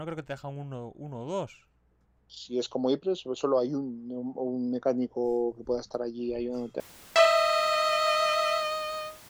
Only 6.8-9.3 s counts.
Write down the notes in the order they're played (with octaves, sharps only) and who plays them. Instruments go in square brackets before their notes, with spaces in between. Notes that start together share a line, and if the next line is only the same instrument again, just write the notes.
[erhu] D#5 [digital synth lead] E5